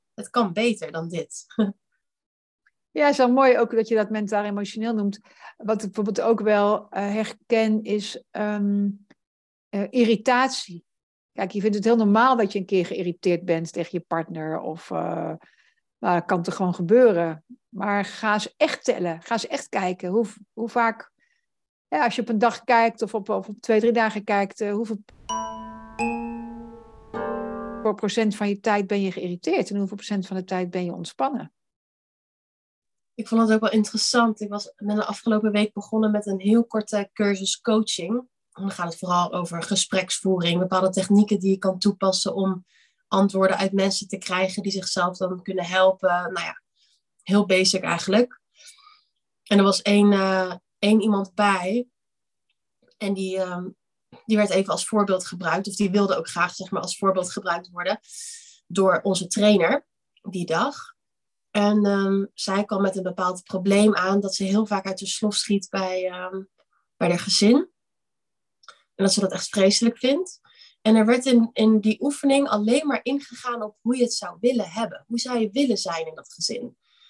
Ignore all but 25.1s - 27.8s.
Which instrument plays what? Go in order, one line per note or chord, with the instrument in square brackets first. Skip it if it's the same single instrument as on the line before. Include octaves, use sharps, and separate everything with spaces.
[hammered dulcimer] A3 [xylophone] B5
[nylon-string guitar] A#3 [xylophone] G#5 E7
[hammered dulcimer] G3 A#3 C5 [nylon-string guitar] A4